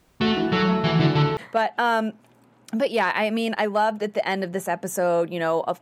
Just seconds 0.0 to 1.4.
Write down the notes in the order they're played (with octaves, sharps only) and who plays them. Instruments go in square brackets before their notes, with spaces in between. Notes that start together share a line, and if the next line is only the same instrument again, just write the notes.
[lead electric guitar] A3 [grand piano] F#4
[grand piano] E3
[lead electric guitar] F#3 [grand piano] A4
[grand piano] A3
[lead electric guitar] E3 [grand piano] F#4
[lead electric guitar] D3 [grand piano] E3
[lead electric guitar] D3 [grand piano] A4